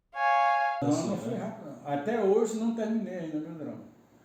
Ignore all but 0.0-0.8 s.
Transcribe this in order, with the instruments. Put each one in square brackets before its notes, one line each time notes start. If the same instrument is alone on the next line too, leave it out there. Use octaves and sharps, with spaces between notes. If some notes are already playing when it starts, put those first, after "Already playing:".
[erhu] C#5 [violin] F5 [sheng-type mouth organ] G#5